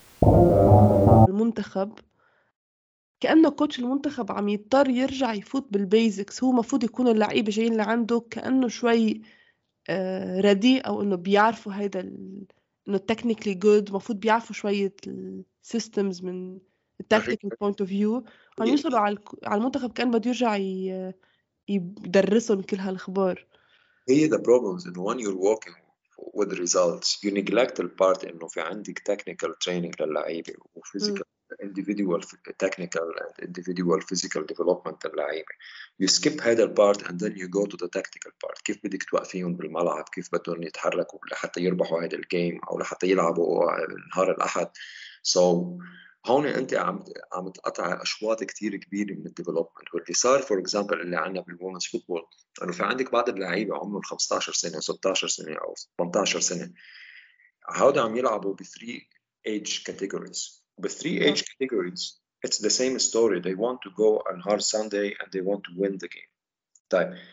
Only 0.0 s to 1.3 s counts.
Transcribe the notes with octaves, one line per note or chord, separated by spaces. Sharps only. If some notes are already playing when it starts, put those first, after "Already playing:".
G#1
F3
G2
G#2
G3
G2
A2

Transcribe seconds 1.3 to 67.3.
للمنتخب. كأنه coach المنتخب عم يضطر يرجع يفوت بال basics هو مفروض يكون اللعيبة جايين لعنده كأنه شوي آه رديء أو إنه بيعرفوا هيدا إنه technically good المفروض بيعرفوا شوية ال systems من ال tactical point of view عم يوصلوا على على المنتخب كان بده يرجع يدرسهم كل هالأخبار. هي the problems إنه when you're working with results you neglect ال part إنه في عندك technical training للعيبة و physical individual technical and individual physical development للعيبه you skip هذا ال part and then you go to the tactical part. كيف بدك توقفيهم بالملعب؟ كيف بدهم يتحركوا لحتى يربحوا هذا ال game أو لحتى يلعبوا نهار الأحد؟ So هون أنت عم عم تقطع أشواط كثير كبيرة من ال development واللي صار for example اللي عندنا بال women's football إنه في عندك بعض اللعيبة عمرهم 15 سنة 16 سنة أو 18 سنة. هودا عم يلعبوا ب 3 age categories ب 3 age categories it's the same story they want to go on hard Sunday and they want to win the game طيب